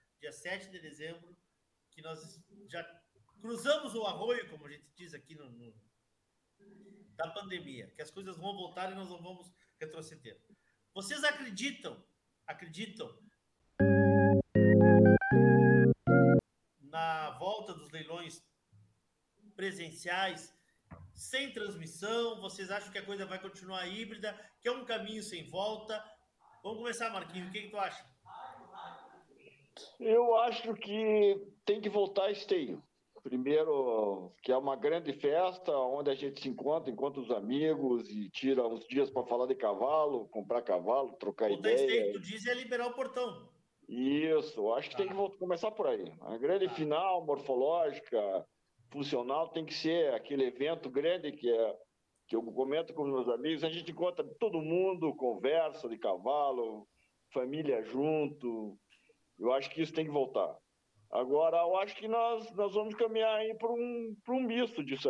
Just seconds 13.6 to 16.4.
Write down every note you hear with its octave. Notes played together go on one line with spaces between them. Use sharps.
G#2 G3 C#4 G#5
G#2 F3 G#3 C4 A#5
G#5
G5
G5
C3 G3 A#3 G#5
C3 F3 A#3 C#4 F5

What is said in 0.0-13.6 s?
dia 7 de dezembro, que nós já cruzamos o arroio, como a gente diz aqui no, no- da pandemia, que as coisas vão voltar e nós não vamos retroceder. Vocês acreditam, acreditam